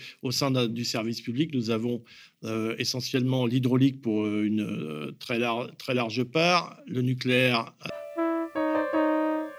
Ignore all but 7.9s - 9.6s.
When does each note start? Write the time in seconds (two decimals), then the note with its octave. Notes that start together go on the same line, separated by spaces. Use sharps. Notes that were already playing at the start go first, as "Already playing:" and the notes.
Already playing: D5 E5
8.17 E4
8.55 D#4 C#5
8.75 C5 D5
8.93 D#4 C#5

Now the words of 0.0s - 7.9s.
au sein du service public, nous avons euh, essentiellement l'hydraulique pour euh, une euh, très, lar- très large part, le nucléaire à